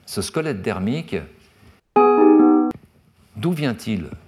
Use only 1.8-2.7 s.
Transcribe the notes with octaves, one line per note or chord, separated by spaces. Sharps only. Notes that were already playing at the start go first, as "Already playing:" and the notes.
B3 G#4 G#5
D#4 G4
B3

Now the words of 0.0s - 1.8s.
Ce squelette dermique,